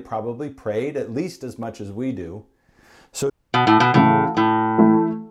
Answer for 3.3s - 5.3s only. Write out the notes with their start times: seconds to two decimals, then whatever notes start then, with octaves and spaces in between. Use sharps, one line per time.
3.54 B2
3.67 A2
3.80 B2
3.94 A2 C#3 E3 A3 C#4 E4
4.37 A2
4.78 E3 A3 E4